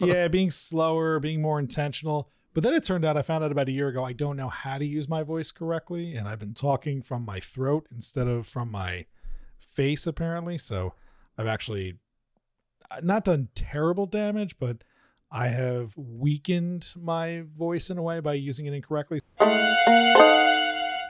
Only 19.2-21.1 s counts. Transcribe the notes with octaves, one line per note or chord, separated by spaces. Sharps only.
G#3 A3 E4 F5 F#5 F#6
A#3
D#4 A4 C5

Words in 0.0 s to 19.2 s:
yeah, being slower, being more intentional. But then it turned out I found out about a year ago I don't know how to use my voice correctly, and I've been talking from my throat instead of from my face apparently. So I've actually uh, not done terrible damage, but I have weakened my voice in a way by using it incorrectly.